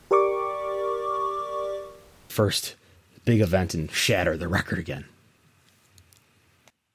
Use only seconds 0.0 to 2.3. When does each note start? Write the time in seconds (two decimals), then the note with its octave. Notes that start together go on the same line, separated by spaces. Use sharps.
0.11 G4 A#4 D5 C#6 D6